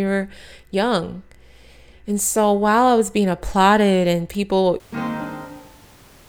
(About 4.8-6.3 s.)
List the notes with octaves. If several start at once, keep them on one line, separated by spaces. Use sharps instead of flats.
G#2 D#3 G#3 A#3 C4
D4